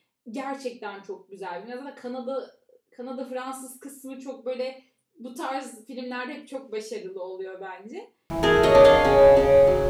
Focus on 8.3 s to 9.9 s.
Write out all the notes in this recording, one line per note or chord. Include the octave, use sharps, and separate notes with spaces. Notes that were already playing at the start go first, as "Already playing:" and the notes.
Already playing: E3
A3 G#4 A#4
C#5 D#5
D4
D#5 F5
C#3
C#3
F#3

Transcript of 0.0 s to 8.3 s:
Gerçekten çok güzel. Biraz da Kanada Kanada Fransız kısmı çok böyle bu tarz filmlerde hep çok başarılı oluyor bence.